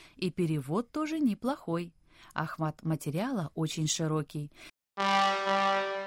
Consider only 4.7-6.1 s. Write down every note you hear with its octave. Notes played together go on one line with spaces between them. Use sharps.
G3
G3